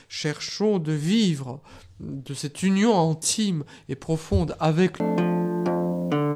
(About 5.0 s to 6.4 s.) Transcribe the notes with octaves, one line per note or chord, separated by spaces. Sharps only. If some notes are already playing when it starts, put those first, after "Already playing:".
Already playing: F2 A3 D4
F3
F2
D3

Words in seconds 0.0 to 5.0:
cherchons de vivre de cette union intime et profonde avec